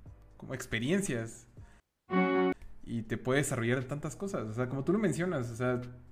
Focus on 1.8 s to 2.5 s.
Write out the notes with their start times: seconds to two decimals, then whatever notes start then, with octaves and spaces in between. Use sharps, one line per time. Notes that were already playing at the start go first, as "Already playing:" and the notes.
2.09 F#3 C#4 F#4